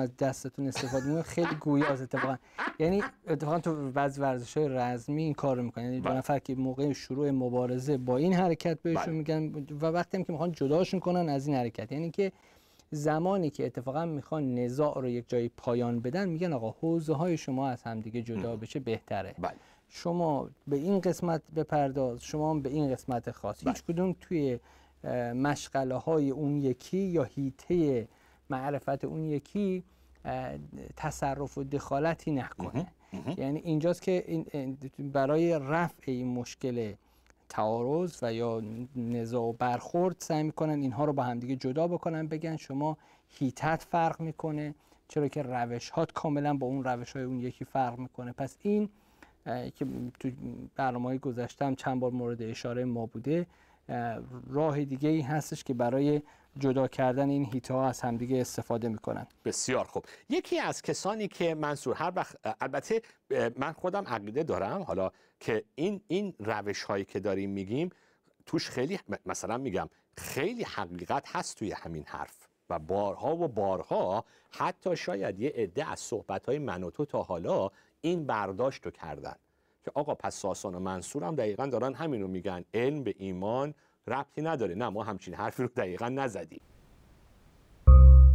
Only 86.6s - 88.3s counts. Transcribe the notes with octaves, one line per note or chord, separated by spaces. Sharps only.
C2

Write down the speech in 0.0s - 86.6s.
از دستتون استفاده می‌کنید خیلی گویاست اتفاقا. یعنی اتفاقا تو بعض ورزش های رزمی این کار می‌کنن یعنی دو بله. نفر که موقع شروع مبارزه با این حرکت بهشون بله. میگن و وقتی هم که می‌خوان جداشون کنن از این حرکت. یعنی که زمانی که اتفاقا می‌خوان نزاع رو یک جایی پایان بدن میگن آقا حوزه های شما از همدیگه جدا بشه بهتره. بله. شما به این قسمت بپرداز شما به این قسمت خاص. هیچ کدوم توی مشغله های اون یکی یا هیته معرفت اون یکی تصرف و دخالتی نکنه. یعنی اینجاست که برای رفع این مشکل تعارض و یا نزاع و برخورد سعی می‌کنن اینها رو با همدیگه جدا بکنن بگن شما هیتت فرق می‌کنه چرا که روش هات کاملا با اون روش های اون یکی فرق می‌کنه. پس این که تو برنامه های گذشتم چند بار مورد اشاره ما بوده راه دیگه ای هستش که برای جدا کردن این هیتا از همدیگه استفاده می‌کنن. بسیار خوب. یکی از کسانی که منصور هر وقت البته من خودم عقیده دارم حالا که این این روش هایی که داریم میگیم توش خیلی مثلا میگم خیلی حقیقت هست توی همین حرف. و بارها و بارها حتی شاید یه عده از صحبت های من تو تا حالا این برداشت رو کردن. که آقا پس ساسان و منصور هم دقیقا دارن همین رو میگن علم به ایمان ربطی نداره نه ما همچین حرفی رو دقیقا نزدیم